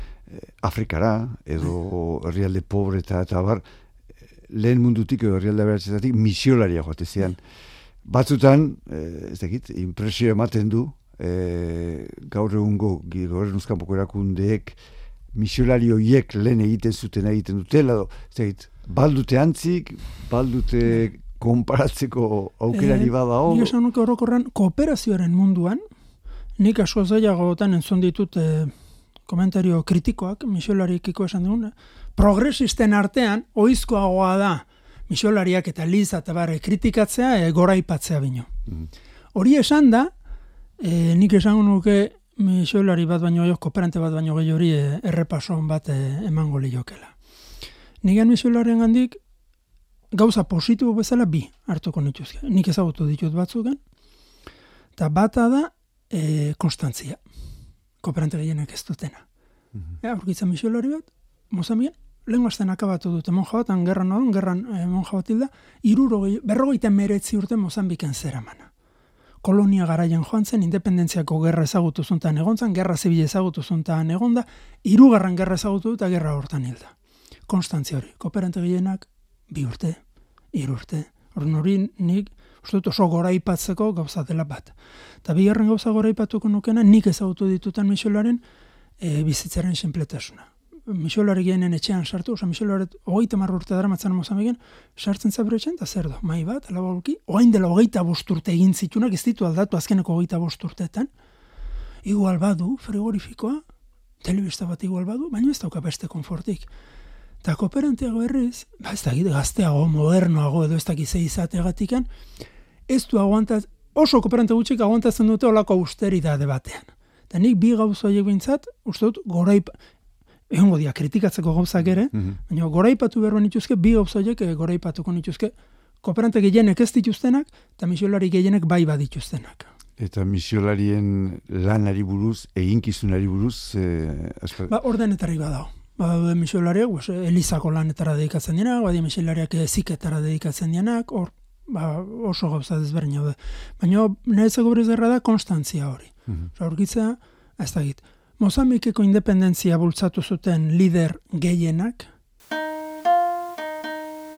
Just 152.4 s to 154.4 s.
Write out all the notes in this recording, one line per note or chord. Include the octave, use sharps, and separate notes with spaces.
D#4
F4
D#4
D#4